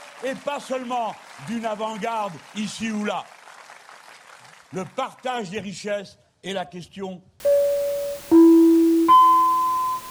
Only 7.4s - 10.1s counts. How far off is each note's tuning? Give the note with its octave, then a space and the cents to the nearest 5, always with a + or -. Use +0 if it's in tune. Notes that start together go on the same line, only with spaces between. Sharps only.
C#5 +45
E4 +5
C6 -40